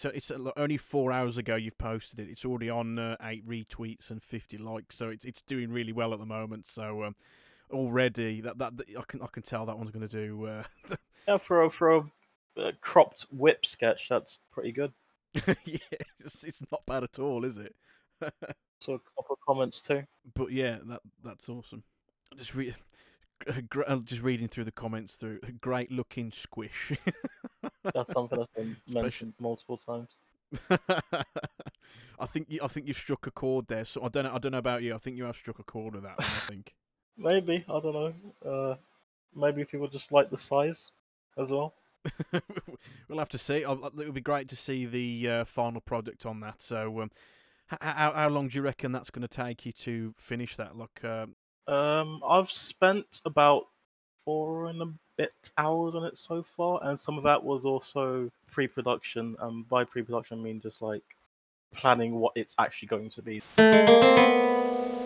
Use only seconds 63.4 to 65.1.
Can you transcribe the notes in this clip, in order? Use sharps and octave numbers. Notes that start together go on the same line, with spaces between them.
A3
G#3
A#3
C4
B3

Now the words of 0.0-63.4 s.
So it's uh, only four hours ago you've posted it. It's already on uh, eight retweets and fifty likes. So it's it's doing really well at the moment. So um, already that, that that I can I can tell that one's going to do. Uh, Yeah, for a for a uh, cropped whip sketch, that's pretty good. yeah, it's, it's not bad at all, is it? So a couple of comments too. but yeah, that that's awesome. Just read, just reading through the comments through. Great looking squish. That's something that's been mentioned multiple times. I think you, I think you've struck a chord there. So I don't know. I don't know about you. I think you have struck a chord with that one. I think. Maybe I don't know. Uh, maybe people just like the size as well. we'll have to see. it would be great to see the uh, final product on that. So, um, how how long do you reckon that's going to take you to finish that? Like, uh, Um, I've spent about four and a bit hours on it so far, and some of that was also pre-production. And by pre-production, I mean just like planning what it's actually going to be.